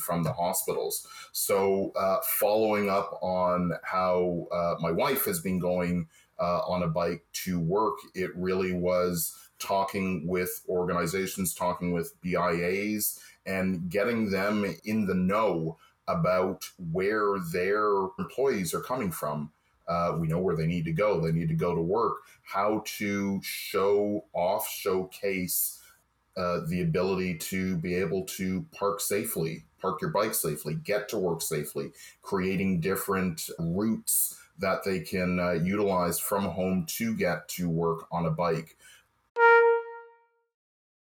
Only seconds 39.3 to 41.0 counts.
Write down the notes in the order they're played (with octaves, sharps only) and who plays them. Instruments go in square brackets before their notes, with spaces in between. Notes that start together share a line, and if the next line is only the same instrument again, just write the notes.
[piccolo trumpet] A#4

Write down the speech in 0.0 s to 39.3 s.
from the hospitals. So, uh, following up on how uh, my wife has been going uh, on a bike to work, it really was talking with organizations, talking with BIAs, and getting them in the know about where their employees are coming from uh, we know where they need to go. They need to go to work. How to show off, showcase uh, the ability to be able to park safely, park your bike safely, get to work safely, creating different routes that they can uh, utilize from home to get to work on a bike.